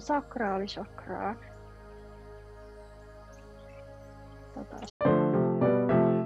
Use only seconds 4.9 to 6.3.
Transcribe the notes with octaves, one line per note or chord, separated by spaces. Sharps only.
D5
D3 F3 A3 C5
C3 F3 A3
B2 G3 B3 D5
C3 F3 A3 E5